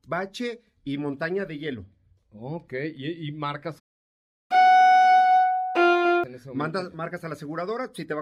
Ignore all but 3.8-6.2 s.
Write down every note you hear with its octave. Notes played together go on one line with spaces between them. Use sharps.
F#5
F4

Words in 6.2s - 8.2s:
en ese momento. Mandas, marcas a la aseguradora, sí te va